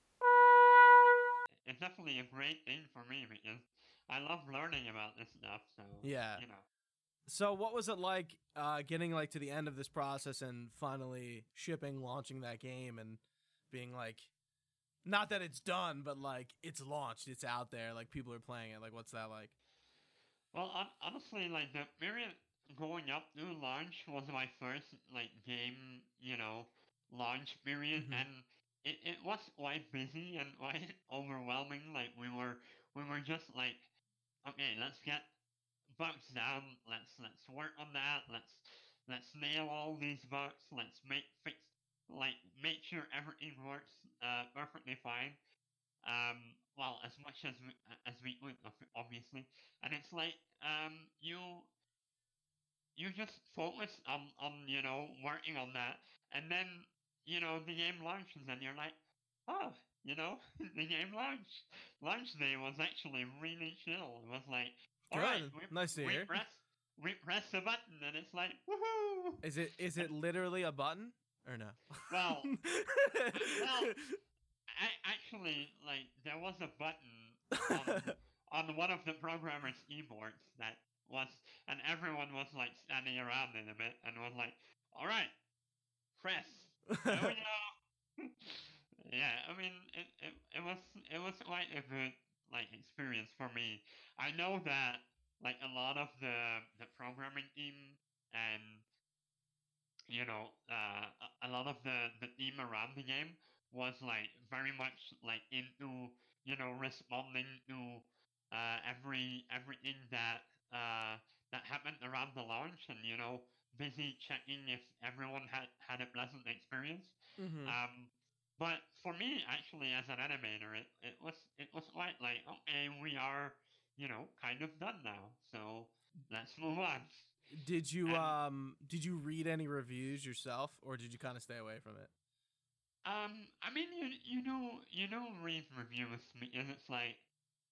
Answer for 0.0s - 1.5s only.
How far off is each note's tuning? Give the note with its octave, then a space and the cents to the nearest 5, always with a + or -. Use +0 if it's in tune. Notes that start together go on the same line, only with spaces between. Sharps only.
B4 -25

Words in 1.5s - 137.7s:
it's definitely a great thing for me because i love learning about this stuff so Yeah. you know So, what was it like uh, getting like to the end of this process and finally shipping, launching that game, and being like, not that it's done, but like it's launched, it's out there, like people are playing it. Like, what's that like? Well, honestly, like the period going up to launch was my first like game, you know, launch period, Mhm. and it, it was quite busy and quite overwhelming. Like we were we were just like, okay, let's get bugs down. Let's let's work on that. Let's let's nail all these bugs. Let's make fix like make sure everything works uh, perfectly fine. Um, well, as much as we, as we could, obviously and it's like um you you just focus on on you know working on that and then you know the game launches and you're like oh you know the game launched launch day was actually really chill it was like all right we, Nice to we hear. press we press the button and it's like woohoo Is it is it literally a button or no? Well, well, I, actually like there was a button on, on one of the programmer's keyboards that was, and everyone was like standing around in a bit and was like, "All right, press." Yeah, I mean, it, it it was it was quite a good like experience for me. I know that like a lot of the the programming team and you know uh, a- a lot of the the team around the game was like very much like into you know responding to uh, every everything that uh, that happened around the launch and you know busy checking if everyone had had a pleasant experience Mhm. um, but for me, actually, as an animator, it, it was it was quite like okay, we are you know kind of done now, so let's move on. Did you and- um did you read any reviews yourself, or did you kind of stay away from it? Um, I mean, you you know you know read reviews because it's like